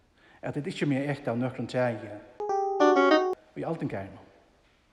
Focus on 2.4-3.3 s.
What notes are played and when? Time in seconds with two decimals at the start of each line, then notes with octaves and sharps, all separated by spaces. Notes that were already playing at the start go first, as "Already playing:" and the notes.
Already playing: G#4
2.49 G4
2.80 D4 F#4
2.96 C#4 F#4
3.11 D#4 F#4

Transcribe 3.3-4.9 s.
og i alt en gærna.